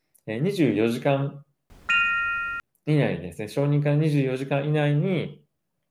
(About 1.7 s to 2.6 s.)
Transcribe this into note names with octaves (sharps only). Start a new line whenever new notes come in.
F6 A#6 D#7 F7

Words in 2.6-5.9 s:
以内にですね、承認から24時間以内に、